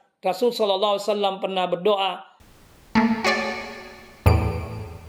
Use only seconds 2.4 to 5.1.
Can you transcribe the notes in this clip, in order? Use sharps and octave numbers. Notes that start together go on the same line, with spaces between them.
A3 A#3
F#4 G#4 C#5 D5
E2 A2 D7